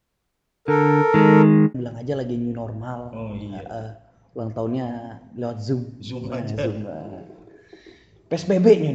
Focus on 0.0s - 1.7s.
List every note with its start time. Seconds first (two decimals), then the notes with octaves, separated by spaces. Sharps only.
0.68 D3 A4 A#4
1.14 D#3 G#3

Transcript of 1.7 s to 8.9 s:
bilang aja lagi new normal. Oh iya. Eh, ulang tahunnya lewat zoom. Zoom Nah, aja. Zoom, eh. PSBB new